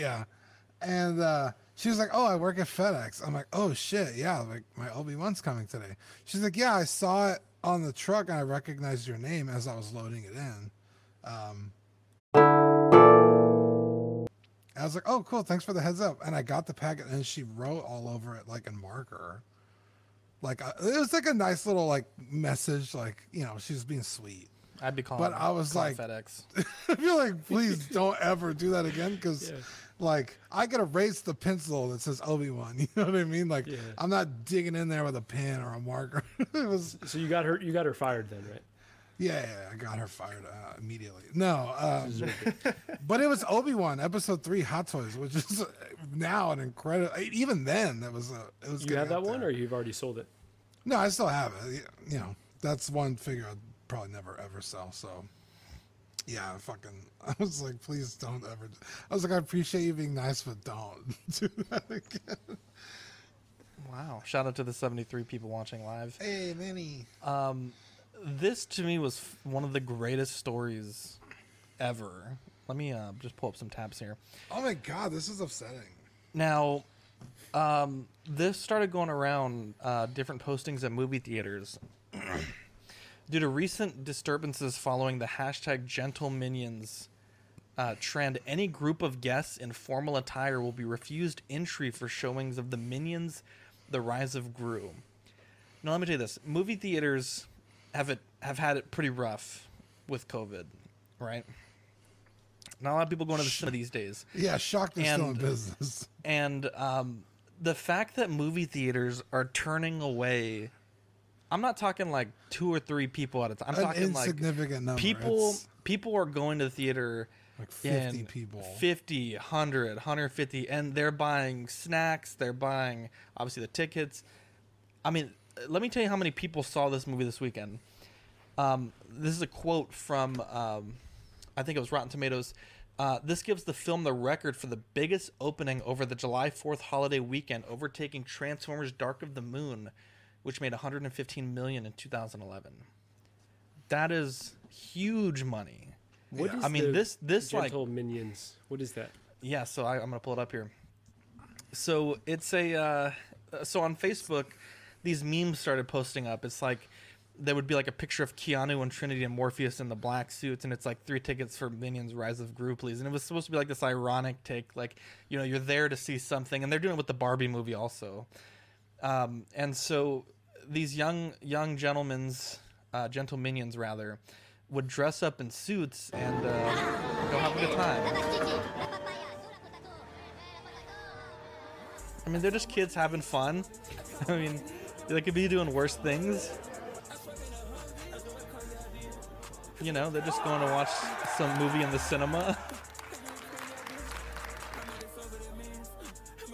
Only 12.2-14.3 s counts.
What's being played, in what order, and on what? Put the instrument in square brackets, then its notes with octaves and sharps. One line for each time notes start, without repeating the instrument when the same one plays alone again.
[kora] D3 E4
A#2 E3 A4 D5